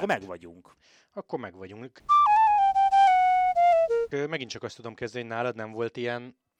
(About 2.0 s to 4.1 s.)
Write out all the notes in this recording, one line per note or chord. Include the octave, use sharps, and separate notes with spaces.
D6
G#5
A5
G#5
G5
G5
G5
F#5
F5
E5
A#4